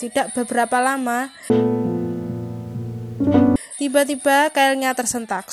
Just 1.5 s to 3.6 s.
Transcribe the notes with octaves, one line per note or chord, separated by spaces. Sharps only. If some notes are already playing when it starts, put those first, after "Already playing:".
Already playing: A#2 A3 B3
F3
A#2
A#2
G2 C#4
D4
B3 C#4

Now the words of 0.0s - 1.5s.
Tidak beberapa lama,